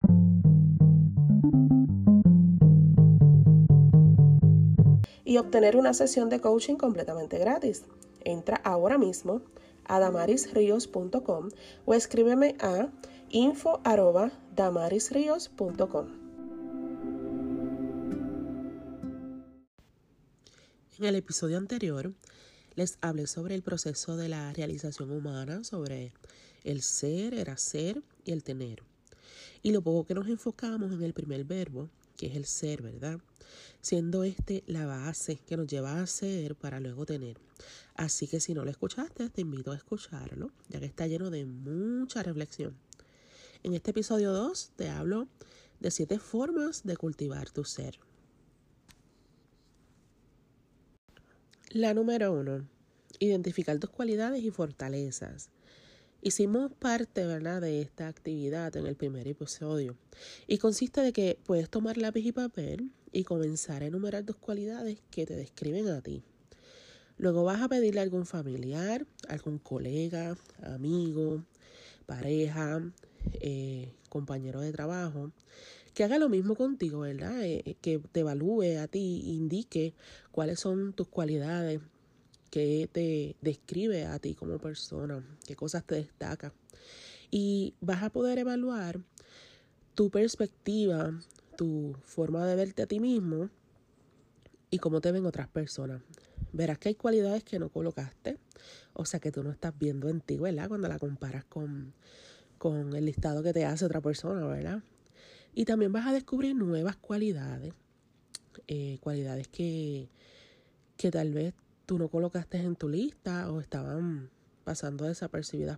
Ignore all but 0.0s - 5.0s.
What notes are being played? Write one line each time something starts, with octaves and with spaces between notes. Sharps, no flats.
G3
G2 F3
G2 D#3
G2 D#3
D3
G#3
D4
D3 C4
C4
G2
G#3
G2 F3
G2 D#3
G#2 D#3
D3
G#2
D#3
G#2 D3
D#3
G#2
D3
G#2 D#3
G#2 D#3
D3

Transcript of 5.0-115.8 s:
y obtener una sesión de coaching completamente gratis. Entra ahora mismo a damarisrios.com o escríbeme a info@damarisrios.com. En el episodio anterior les hablé sobre el proceso de la realización humana, sobre el ser, el hacer y el tener. Y lo poco que nos enfocamos en el primer verbo, que es el ser, ¿verdad? Siendo este la base que nos lleva a ser para luego tener. Así que si no lo escuchaste, te invito a escucharlo, ya que está lleno de mucha reflexión. En este episodio 2 te hablo de siete formas de cultivar tu ser. La número uno, identificar tus cualidades y fortalezas. Hicimos parte, de esta actividad en el primer episodio y consiste de que puedes tomar lápiz y papel y comenzar a enumerar tus cualidades que te describen a ti. Luego vas a pedirle a algún familiar, algún colega, amigo, pareja, eh, compañero de trabajo, que haga lo mismo contigo, ¿verdad? Eh, que te evalúe a ti, indique cuáles son tus cualidades, que te describe a ti como persona, qué cosas te destaca. Y vas a poder evaluar tu perspectiva, tu forma de verte a ti mismo y cómo te ven otras personas. Verás que hay cualidades que no colocaste, o sea que tú no estás viendo en ti, ¿verdad? Cuando la comparas con, con el listado que te hace otra persona, ¿verdad? Y también vas a descubrir nuevas cualidades, eh, cualidades que, que tal vez tú no colocaste en tu lista o estaban pasando desapercibidas